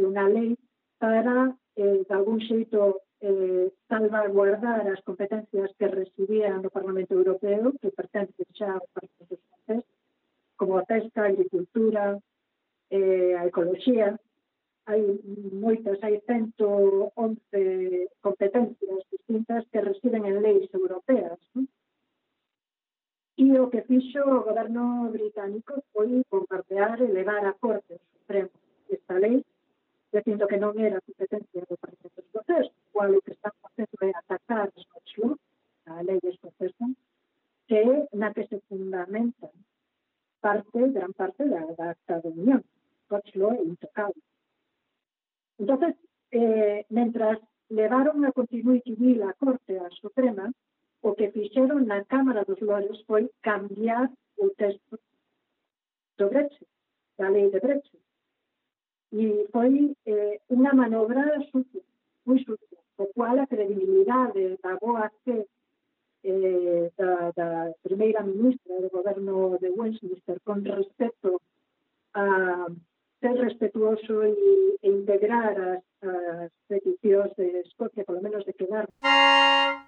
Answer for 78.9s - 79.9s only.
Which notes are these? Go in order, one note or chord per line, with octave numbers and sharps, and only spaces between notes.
C#4 A#5 C6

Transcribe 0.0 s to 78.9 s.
unha lei para, eh, de algún xeito, eh, salvaguardar as competencias que recibían no Parlamento Europeo, que pertence xa ao Parlamento Escocés, como a pesca, a agricultura, eh, a ecología, hai moitas, hai 111 competencias distintas que residen en leis europeas. Non? E o que fixo o goberno británico foi bombardear e levar a corte supremo esta lei, dicindo que non era competencia do Parlamento escocés, cual o que están facendo é atacar a Scotland, a lei escocesa, que é na que se fundamenta parte, gran parte da, da acta de unión. Scotland é intocable. Entonces, eh, mentras levaron a Constitución Civil a Corte a Suprema, o que fixeron na Cámara dos Lores foi cambiar o texto do Brexit, da lei de Brexit. E foi eh, unha manobra sucia, moi sucia, o cual a credibilidade da boa fe eh, da, da primeira ministra do goberno de Westminster con respecto a, ser respetuoso e, e integrar as, as peticións de Escocia, polo menos de quedar